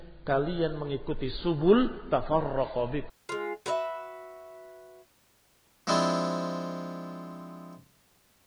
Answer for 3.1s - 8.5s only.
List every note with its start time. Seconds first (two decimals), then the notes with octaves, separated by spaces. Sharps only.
3.29 G#3 F4
3.66 F#4 B4 C#5 E5
5.87 F3 G#3 C4 D4 E4 F4